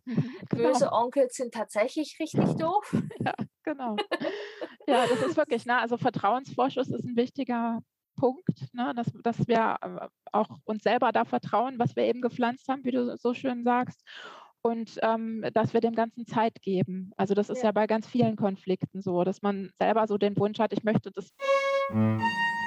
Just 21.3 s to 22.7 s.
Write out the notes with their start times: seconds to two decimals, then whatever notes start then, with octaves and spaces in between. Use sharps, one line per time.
21.43 C#5
21.91 A2
22.24 A#5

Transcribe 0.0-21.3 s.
genau. Böse Onkels sind tatsächlich richtig doof. Ja, genau. ja, das ist wirklich, ne? Also Vertrauensvorschuss ist ein wichtiger Punkt, ne? dass, dass wir äh, auch uns selber da vertrauen, was wir eben gepflanzt haben, wie du so schön sagst und ähm, dass wir dem Ganzen Zeit geben. Also das ist ja. ja. bei ganz vielen Konflikten so, dass man selber so den Wunsch hat, ich möchte das